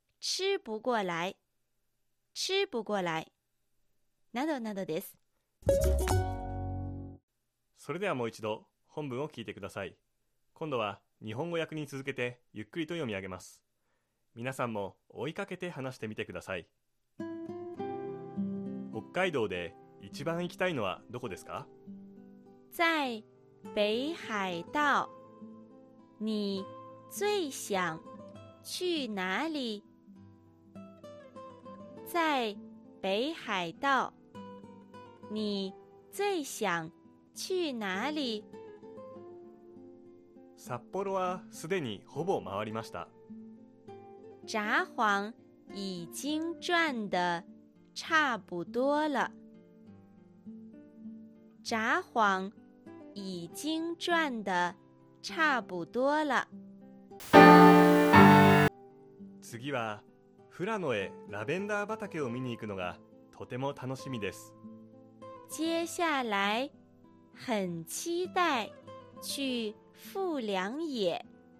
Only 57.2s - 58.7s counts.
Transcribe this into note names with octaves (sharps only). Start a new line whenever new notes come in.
F3 A3 D4 G4
G2 D3 G3